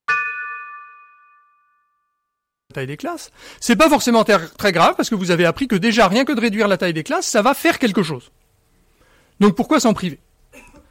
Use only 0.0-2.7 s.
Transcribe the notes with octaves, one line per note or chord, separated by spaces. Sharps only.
D6 F#6 A6 D#7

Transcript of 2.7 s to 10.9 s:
taille des classes, c'est pas forcément très grave parce que vous avez appris que déjà rien que de réduire la taille des classes, ça va faire quelque chose. Donc pourquoi s'en priver?